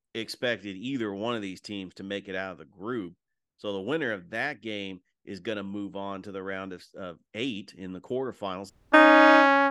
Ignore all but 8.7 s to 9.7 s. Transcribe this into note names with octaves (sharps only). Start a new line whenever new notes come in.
C#4 D#4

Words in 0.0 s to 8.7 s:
expected either one of these teams to make it out of the group. So the winner of that game is going to move on to the round of, of eight in the quarterfinals.